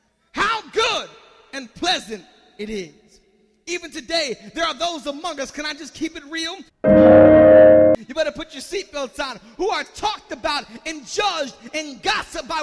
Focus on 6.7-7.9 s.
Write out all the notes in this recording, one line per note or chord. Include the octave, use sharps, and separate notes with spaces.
G2 D#3 A#3 C5 D#5
C#5 F5
C5 D#5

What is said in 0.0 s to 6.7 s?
How good and pleasant it is. Even today, there are those among us, can I just keep it real?